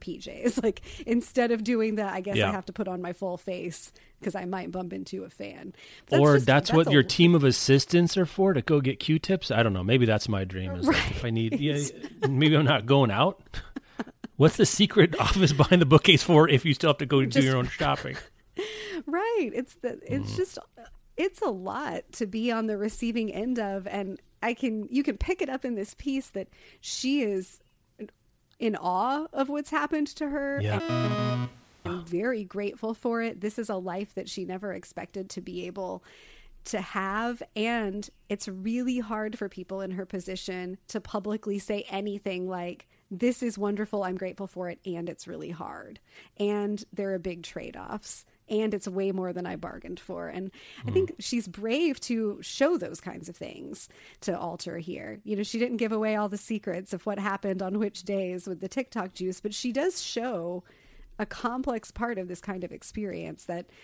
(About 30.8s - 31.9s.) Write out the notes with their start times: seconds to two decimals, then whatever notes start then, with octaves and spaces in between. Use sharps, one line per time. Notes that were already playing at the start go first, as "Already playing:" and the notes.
Already playing: E4
30.89 B2 D#5
31.04 G#3
31.11 D#5
31.18 B2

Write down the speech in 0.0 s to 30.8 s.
PJs. Like, instead of doing that, I guess yeah. I have to put on my full face because I might bump into a fan. That's or just, that's, that's, what a, your team of assistants are for to go get Q-tips. I don't know. Maybe that's my dream. Is right. like if I need, yeah, maybe I'm not going out. What's the secret office behind the bookcase for if you still have to go just, do your own shopping? right. It's the, it's mm. just it's a lot to be on the receiving end of and i can you can pick it up in this piece that she is in awe of what's happened to her yeah.